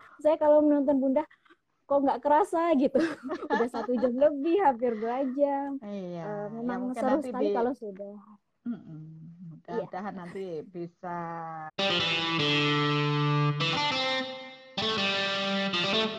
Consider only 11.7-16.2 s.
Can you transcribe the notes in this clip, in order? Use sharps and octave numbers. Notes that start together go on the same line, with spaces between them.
G3
F3
E3
D3
E3
C4
D4
C4
G3
A3
G3
F3
G3
A3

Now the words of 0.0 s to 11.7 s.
saya kalau menonton Bunda kok nggak kerasa gitu. Udah satu jam lebih hampir dua jam. Iya, uh, memang ya, seru sekali di... kalau sudah. Mudah-mudahan iya. nanti bisa